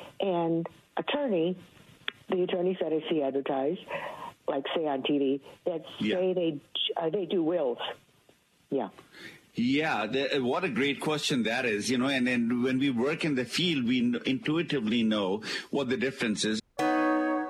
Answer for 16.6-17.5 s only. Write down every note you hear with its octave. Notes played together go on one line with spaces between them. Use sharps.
B3 D#4 C#5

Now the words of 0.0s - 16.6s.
and attorney the attorneys that I see advertised, like say on TV, that say Yeah. they uh, they do wills. Yeah. Yeah, the, what a great question that is, you know, and then when we work in the field, we intuitively know what the difference is.